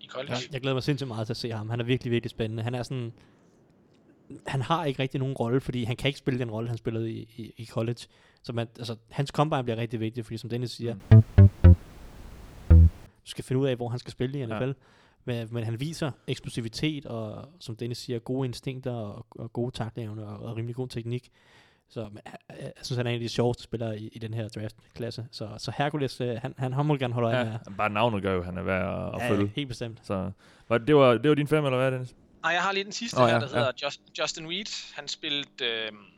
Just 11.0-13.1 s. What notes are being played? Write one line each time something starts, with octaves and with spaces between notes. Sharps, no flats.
A2
G2
F2
E2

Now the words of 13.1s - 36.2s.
du skal finde ud af, hvor han skal spille i NFL. Ja. Men, men han viser eksplosivitet og, som Dennis siger, gode instinkter og, og gode takleevne og, og rimelig god teknik. Så men, jeg, jeg synes, han er en af de sjoveste spillere i, i den her draft-klasse. Så, så Hercules, øh, han, han, han må gerne holde øje med. Ja, bare navnet gør jo, han er værd at, at følge. helt bestemt. Så var, det, var, det var din fem, eller hvad, Dennis? Nej, jeg har lige den sidste oh, her, ja, der hedder Just, Justin Reed. Han spillede øh, ja,